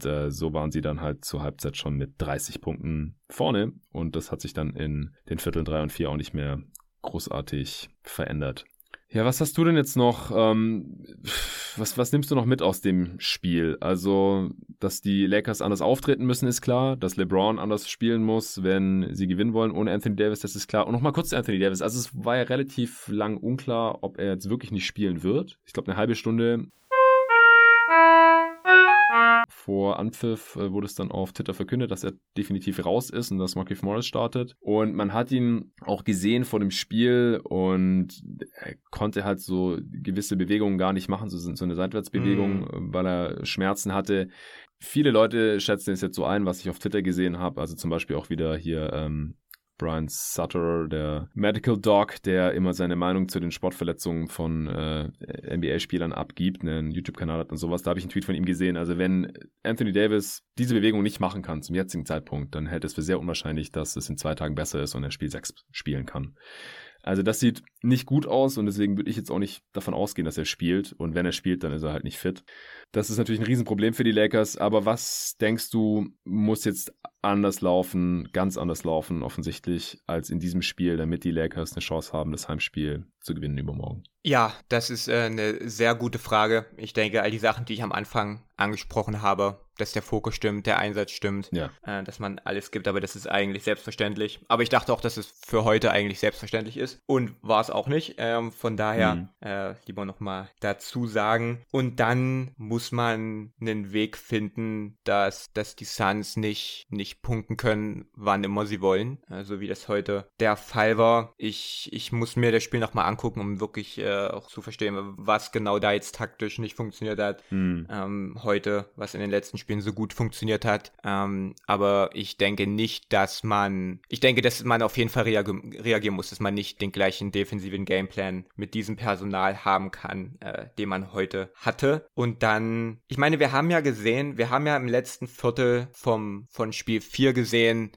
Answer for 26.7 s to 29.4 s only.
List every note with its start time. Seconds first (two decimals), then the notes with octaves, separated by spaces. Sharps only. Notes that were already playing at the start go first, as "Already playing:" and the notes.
26.92 C5
27.29 A#4
27.89 E4
28.67 F#4
28.88 G#5
29.12 A#3